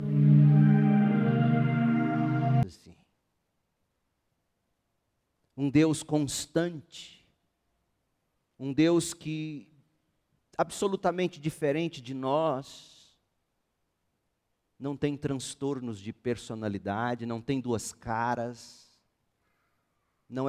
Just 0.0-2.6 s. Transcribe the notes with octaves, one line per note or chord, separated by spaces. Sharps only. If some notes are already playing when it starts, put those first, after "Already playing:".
Already playing: D3 G#3
G5
C3 D#3 A#3 F5